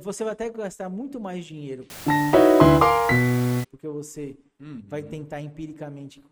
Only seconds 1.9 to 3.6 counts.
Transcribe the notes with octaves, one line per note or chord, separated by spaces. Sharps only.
D3 A5 A#6
D#4 E4 F#4 B4 C#5 E5
D2 D3 E4 B4 C6
A#4 F5 G#5 A#5 C6 D6
B2 B6